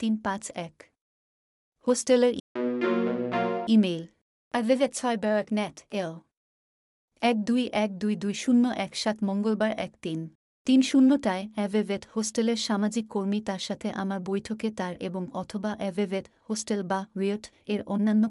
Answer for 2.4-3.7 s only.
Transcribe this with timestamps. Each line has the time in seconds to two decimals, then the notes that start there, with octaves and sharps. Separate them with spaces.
2.55 B2
2.81 F#3 A#3 F4
3.06 B2
3.32 F#3 A#3 F4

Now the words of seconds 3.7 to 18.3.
ইমেইল অ্যাভেভেট ছয় ব্যারাক নেট এল। এক দুই এক দুই দুই শূন্য এক সাত মঙ্গলবার এক তিন। তিন শূন্যটায় অ্যাভেভেট হোস্টেলের সামাজিক কর্মী তার সাথে আমার বৈঠকে তার এবং অথবা অ্যাভেভেট হোস্টেল বা রিয়ট এর অন্যান্য